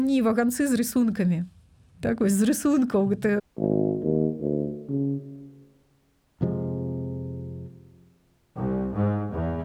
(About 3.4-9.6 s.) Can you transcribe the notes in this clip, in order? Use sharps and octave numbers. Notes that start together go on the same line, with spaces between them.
G#1
D#2
D2
C#3
F2 C3 F3 G#3
C2
G#2
E2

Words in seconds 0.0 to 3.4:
ніва канцы з рисункамі так вось з рисункаў